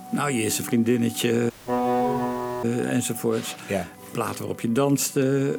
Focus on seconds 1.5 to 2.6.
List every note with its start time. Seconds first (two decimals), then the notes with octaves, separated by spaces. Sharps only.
1.68 B2 B3
1.85 B2
2.02 C#3
2.18 B2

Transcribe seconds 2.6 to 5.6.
enzovoort. Ja. Platen waarop je danste.